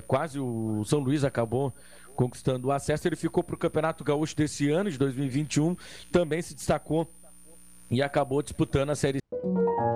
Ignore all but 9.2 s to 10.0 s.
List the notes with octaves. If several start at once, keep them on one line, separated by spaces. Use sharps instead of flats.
B4
F#3
A#4
A#5
A#2 G#5